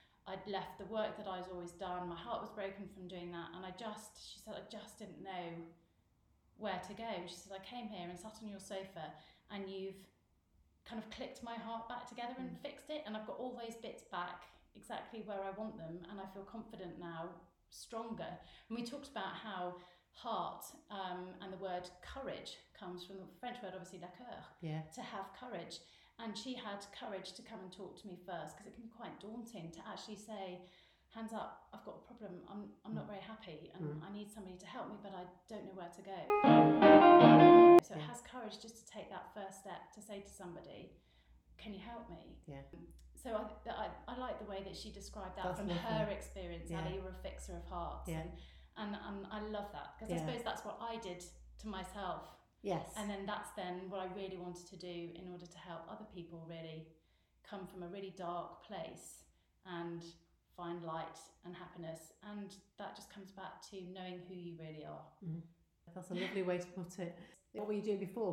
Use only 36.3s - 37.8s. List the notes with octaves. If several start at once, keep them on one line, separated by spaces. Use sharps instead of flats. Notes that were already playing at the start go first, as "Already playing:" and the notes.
Already playing: G#4
D#3 A#3 C#4
G2 D#4 G4
F4
D#3 A#3 C#4 D#4
F4